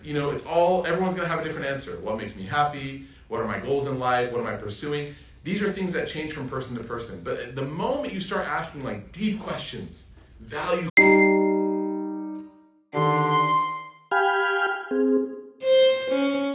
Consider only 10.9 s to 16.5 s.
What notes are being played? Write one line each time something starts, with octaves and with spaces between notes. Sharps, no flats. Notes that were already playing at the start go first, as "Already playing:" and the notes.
G3 D#4 C7
D3 D#3 G4 C6
G4 F5 G5 G#5 B5 F6
C4 G#4
C5
C#4